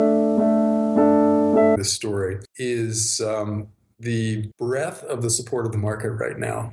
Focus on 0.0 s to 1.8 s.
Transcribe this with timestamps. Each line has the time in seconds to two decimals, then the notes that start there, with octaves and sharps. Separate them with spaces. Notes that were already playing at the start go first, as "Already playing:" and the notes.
Already playing: A3 D4 A4 E5
0.38 A3 D4 A4 E5
0.95 A3 D4 A4 E5
1.53 A3 D4 A4 E5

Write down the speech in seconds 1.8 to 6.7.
this story is um, the breadth of the support of the market right now.